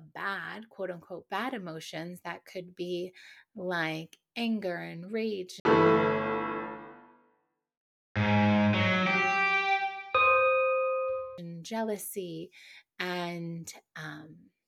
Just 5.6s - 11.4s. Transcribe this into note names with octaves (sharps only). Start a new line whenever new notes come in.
G1 E3 A3 B4
G#2
F#3
G4
C5 D#6